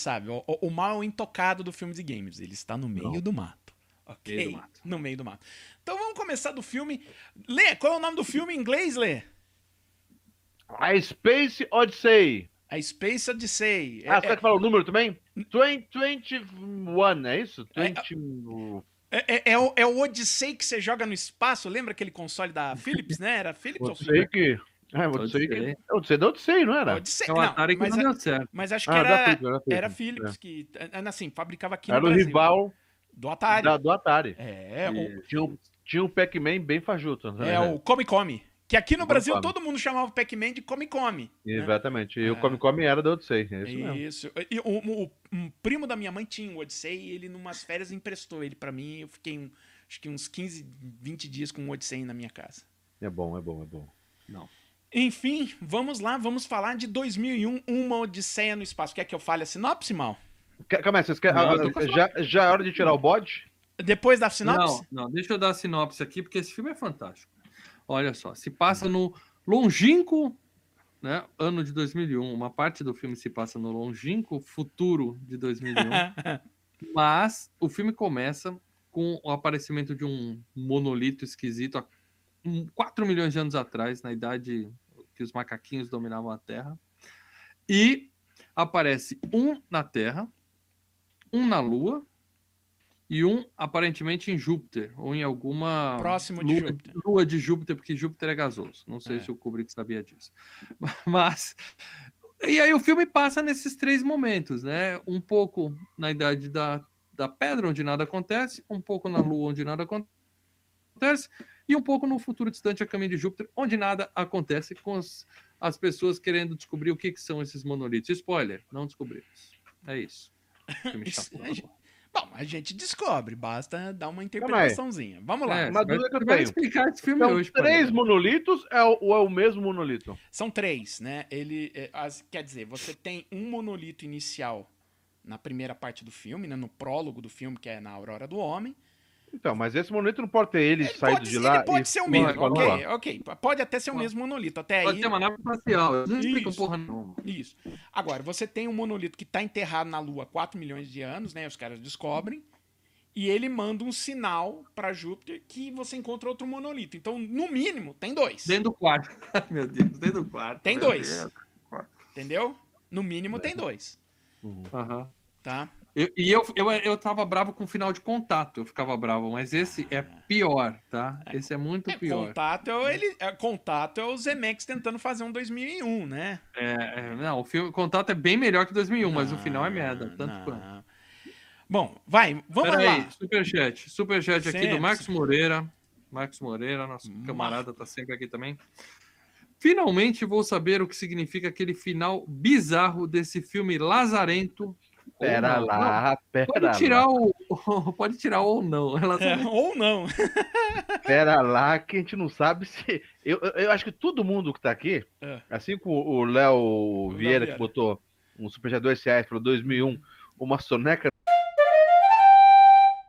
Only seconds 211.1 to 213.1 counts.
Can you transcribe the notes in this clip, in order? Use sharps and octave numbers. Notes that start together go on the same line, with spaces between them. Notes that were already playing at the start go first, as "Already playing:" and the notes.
F5
D5
F5
D#5
F5
G5
A5
G5